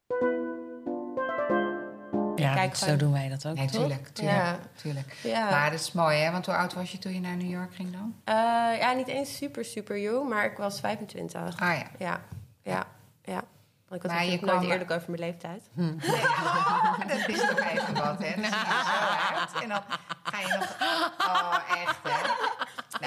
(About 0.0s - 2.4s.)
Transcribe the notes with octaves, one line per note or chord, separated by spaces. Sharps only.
B4
B3 E4 B4
B3 D4 F4
C5
E5
D5
G#3 D4 F4 C5
G#3 D4 F4